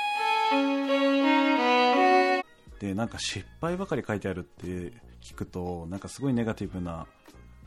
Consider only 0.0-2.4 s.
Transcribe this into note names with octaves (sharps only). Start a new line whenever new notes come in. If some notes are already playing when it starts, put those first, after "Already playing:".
Already playing: G#5
A4
C#4
C#4 C#5
D#4
B3
C#4 F#4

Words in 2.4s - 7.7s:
で、なんか失敗ばかり書いてあるって聞くと、なんかすごいネガティブな